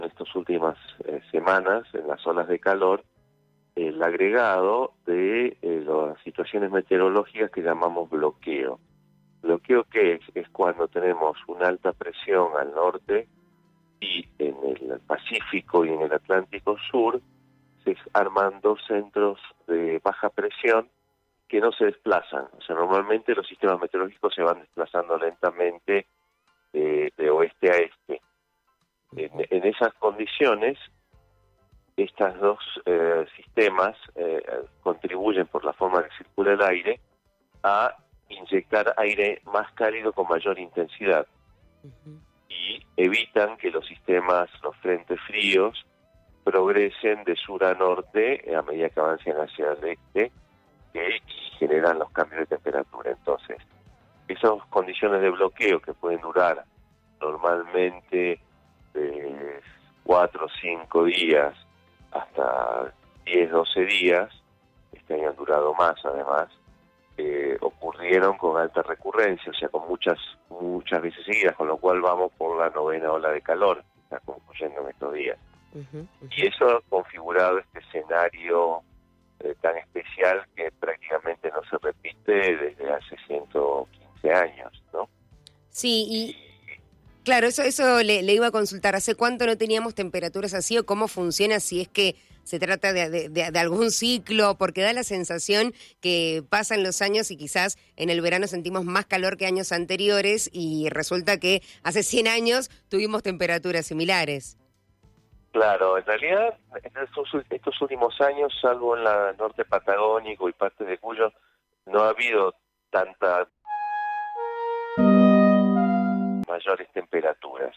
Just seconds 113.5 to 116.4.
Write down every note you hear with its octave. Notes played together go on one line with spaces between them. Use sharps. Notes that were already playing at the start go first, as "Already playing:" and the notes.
G#5
A#4
G3 B3 D#5
F5